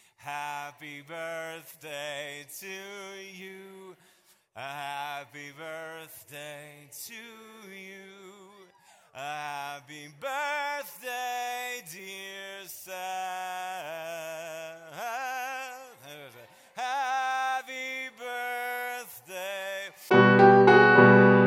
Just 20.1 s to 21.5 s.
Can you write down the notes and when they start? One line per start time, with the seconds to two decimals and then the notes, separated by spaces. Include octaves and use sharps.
20.11 B2 G3 F#4
20.39 G4
20.67 F#4 G#4
20.95 B2 G3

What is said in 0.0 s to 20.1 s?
Happy birthday to you. Happy birthday to you. Happy birthday, dear Seth. Happy birthday